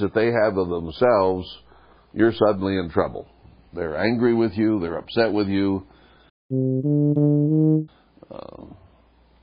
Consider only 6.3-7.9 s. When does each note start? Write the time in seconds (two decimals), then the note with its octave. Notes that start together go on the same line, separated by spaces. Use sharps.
6.51 C3
6.83 D3
7.16 D3
7.48 D#3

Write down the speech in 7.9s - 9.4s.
uh,